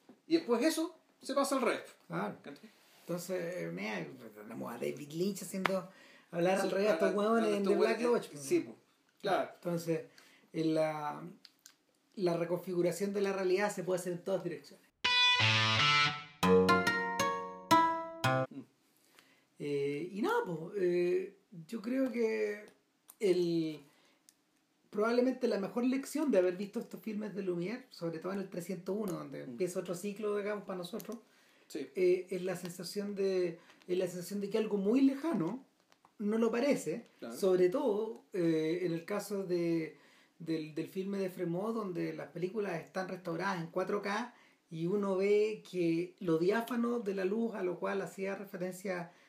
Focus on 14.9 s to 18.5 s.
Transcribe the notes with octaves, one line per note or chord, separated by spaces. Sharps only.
B4
A2
D3
F#2
F4
A#4
C#5
E4
C3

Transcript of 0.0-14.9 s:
Y después eso se pasa al revés. Claro. Entonces, mira, tenemos a David Lynch haciendo hablar al revés a estos huevones en The Black Lodge. Sí, claro. Entonces, en la, la reconfiguración de la realidad se puede hacer en todas direcciones.